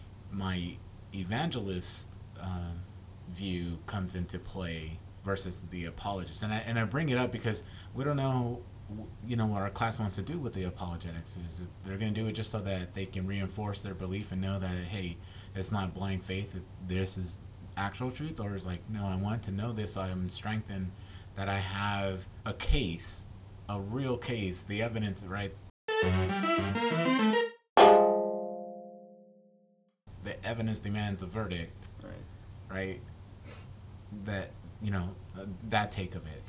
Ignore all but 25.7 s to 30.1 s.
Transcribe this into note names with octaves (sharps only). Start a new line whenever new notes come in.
A4
F#2
G3
E4
G2
A#3
E3
C4
A3
A#4
F3 G3 G#3